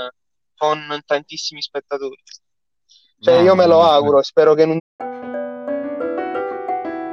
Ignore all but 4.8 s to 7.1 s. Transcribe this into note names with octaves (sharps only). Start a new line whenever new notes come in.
B3 G5
B3
D5
C#4 D5
D4
E4 B4
F#4
G4 B4
F#4
F#4 F#5
E4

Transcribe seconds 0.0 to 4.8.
con tantissimi spettatori. Cioè, io me lo auguro, spero che in un